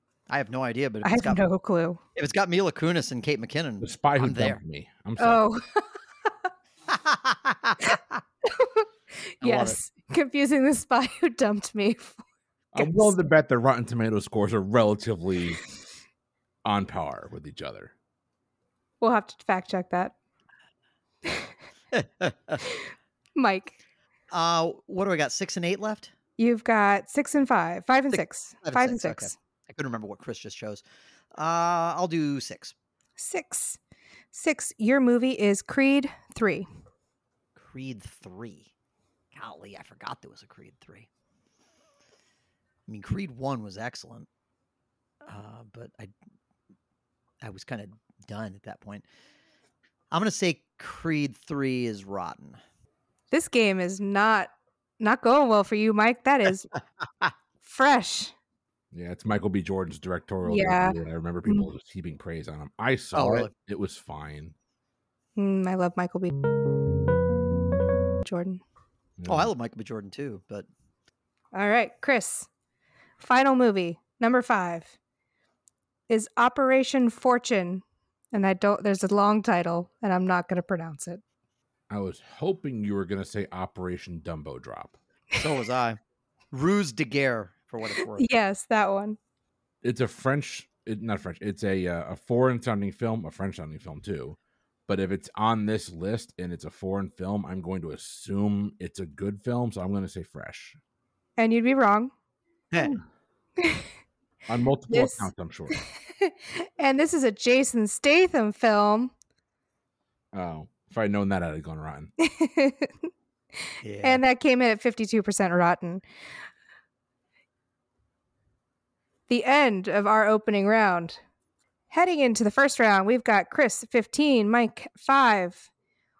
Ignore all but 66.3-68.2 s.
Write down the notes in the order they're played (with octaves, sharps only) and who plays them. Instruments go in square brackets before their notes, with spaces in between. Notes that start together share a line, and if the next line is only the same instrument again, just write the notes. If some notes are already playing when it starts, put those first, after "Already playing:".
Already playing: [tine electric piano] C#3
G#3 A#4
C#3
F2
F3 B4
A#3
F2
F#3 C#5
B4
B3 C#5